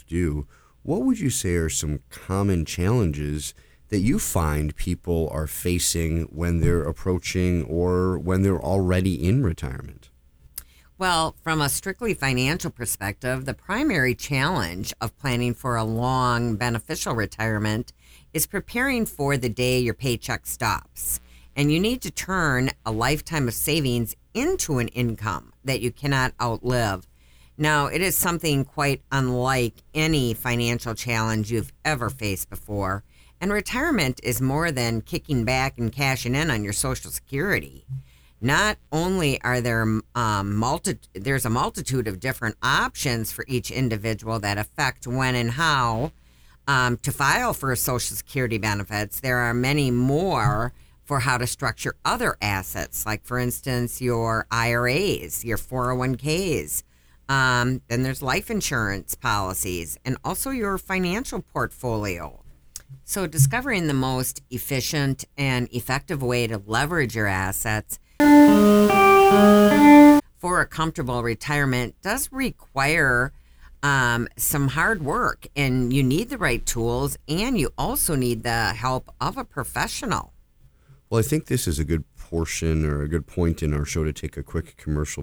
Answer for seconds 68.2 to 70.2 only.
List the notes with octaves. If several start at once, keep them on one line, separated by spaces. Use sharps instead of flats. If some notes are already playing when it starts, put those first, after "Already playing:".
Already playing: D4
G#3
G4
G#3
D4